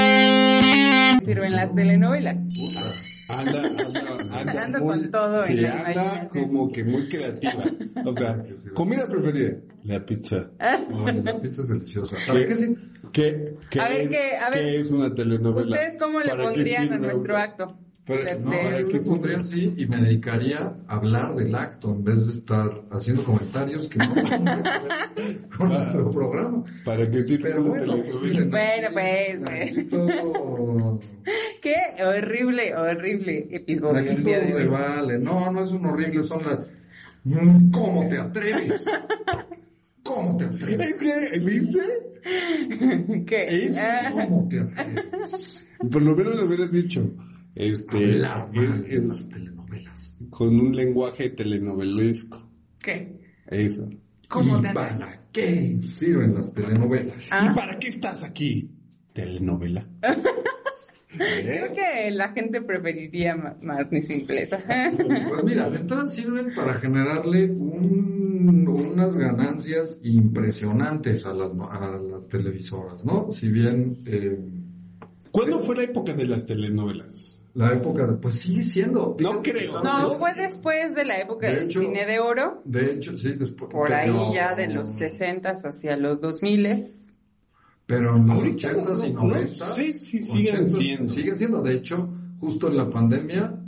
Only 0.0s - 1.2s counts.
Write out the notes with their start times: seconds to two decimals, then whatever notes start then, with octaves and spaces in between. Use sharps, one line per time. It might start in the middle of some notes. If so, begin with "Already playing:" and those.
Already playing: G#3 C4
0.62 C4
0.72 C#4
0.92 C4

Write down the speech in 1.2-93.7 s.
sirven las telenovelas? Anda, anda, anda. Ando con todo sí, anda como que muy creativa. O sea, comida preferida, la pizza. la pizza es deliciosa. A ver, ¿qué, qué, qué, a ver, ¿qué, a ver, ¿qué es una telenovela? ¿Ustedes cómo le pondrían a nuestro acto? Pero, no, yo pondría así y me dedicaría a hablar del acto en vez de estar haciendo comentarios que no con nuestro programa. ¿Para qué sirve Pero bueno, pues, bueno, pues. Todo... Qué horrible, horrible episodio. Aquí todo se vale. No, no es un horrible, son las... Mm, ¿Cómo te atreves? ¿Cómo te atreves? ¿Qué? ¿Dice? ¿Qué? ¿Es? ¿Cómo te atreves? Por lo menos lo hubieras dicho. Este, Hablar mal de las telenovelas. Con un lenguaje telenovelesco. ¿Qué? Eso. ¿Cómo ¿Y para qué sirven las telenovelas? Ah. ¿Y para qué estás aquí? Telenovela. Creo que la gente preferiría más, más mi simpleza. Pues mira, de entrada sirven para generarle un, unas ganancias impresionantes a las, a las televisoras, ¿no? Si bien... Eh, ¿Cuándo fue la época de las telenovelas? La época, de, pues sigue siendo. No creo. No, fue después de la época De del hecho- cine de oro. De hecho, sí, después. Por ahí pero- ya de los 60 hacia los 2000 Pero en los Ahorita 80s y no, no, 90s. sí, sí, siguen 80s, siendo. Siguen siendo. De hecho, justo en la pandemia,